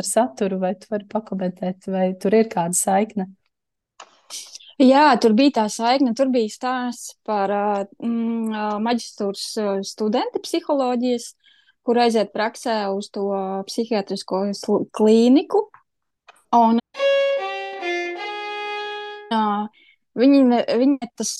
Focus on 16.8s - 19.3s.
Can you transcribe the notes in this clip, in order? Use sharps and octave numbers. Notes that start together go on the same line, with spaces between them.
C#5
G4
F4
G#4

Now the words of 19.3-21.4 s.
uh, viņi, viņi tas